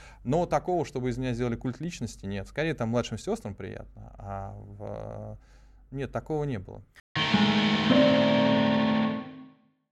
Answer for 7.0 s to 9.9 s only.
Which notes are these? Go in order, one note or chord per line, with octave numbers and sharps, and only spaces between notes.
D#3 A3
G#3
C4 C5 D5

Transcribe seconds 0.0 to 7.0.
Но такого, чтобы из меня сделали культ личности, нет. Скорее, там младшим сестрам приятно, а в нет, такого не было.